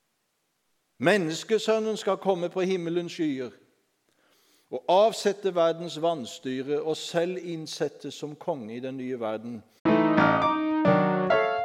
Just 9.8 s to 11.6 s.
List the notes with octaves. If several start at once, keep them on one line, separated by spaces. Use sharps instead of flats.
E3 A3 D#4
A1 F6
D6
D#3 F#3 D4
A4 C#5 E5 F5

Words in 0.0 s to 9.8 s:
Menneskesønnen skal komme på himmelens skyer og avsette verdens vannstyre og selv innsettes som konge i den nye verden.